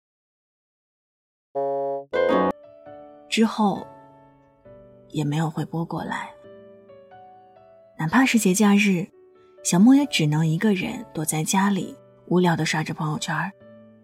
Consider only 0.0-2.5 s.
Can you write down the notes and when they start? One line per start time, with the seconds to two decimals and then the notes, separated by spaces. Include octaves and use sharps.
1.56 C#3
2.13 F2 B4 C5
2.29 F#2 C#4 D#4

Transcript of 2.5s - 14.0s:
之后，也没有回拨过来。哪怕是节假日，小莫也只能一个人躲在家里，无聊的刷着朋友圈。